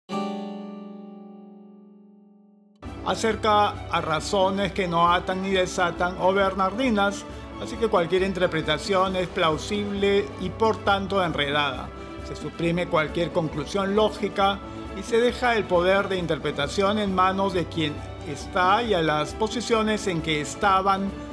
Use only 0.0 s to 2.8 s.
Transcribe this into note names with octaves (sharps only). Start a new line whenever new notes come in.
F#3 G#3 D4 G4